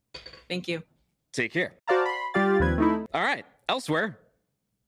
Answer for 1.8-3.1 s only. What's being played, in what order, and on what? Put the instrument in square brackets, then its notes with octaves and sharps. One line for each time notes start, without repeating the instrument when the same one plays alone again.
[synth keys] F#4 C5 D5 F5 A5 A#5
B5 C6
G3 F4 G4 D5 F5 A6
D#2 F3 C4 B4 G#6
A3 D#4 E4